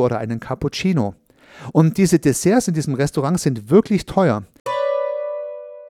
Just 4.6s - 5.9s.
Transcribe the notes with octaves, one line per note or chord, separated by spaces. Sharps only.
B4 C#5 D5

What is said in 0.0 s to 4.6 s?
oder einen Cappuccino. Und diese Desserts in diesem Restaurant sind wirklich teuer.